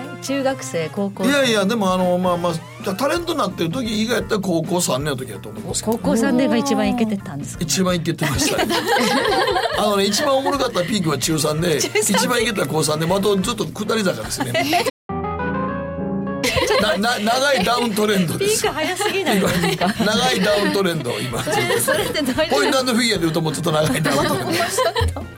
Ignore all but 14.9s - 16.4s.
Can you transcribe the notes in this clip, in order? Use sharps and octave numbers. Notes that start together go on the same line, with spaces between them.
E2 G4
G#4
C#3 E3 G3 B4
C5
E2 C#5
C#3 E3 G3
C#3 C#5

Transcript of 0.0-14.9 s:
い？中学生高校生？いやいやでもあのまあまあタレントになってる時以外やったら高校3年の時だと思いますけど。高校3年が一番イケてたんですか？一番いけてましたね。あのね一番おもろかったピークは中3で一番いけた高3でまたずっと下り坂ですね。